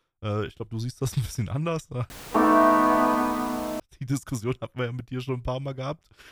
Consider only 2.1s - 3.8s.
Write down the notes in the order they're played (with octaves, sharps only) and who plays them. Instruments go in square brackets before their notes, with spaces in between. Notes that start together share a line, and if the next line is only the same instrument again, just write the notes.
[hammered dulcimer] A3 D#4 D6 [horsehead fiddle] B3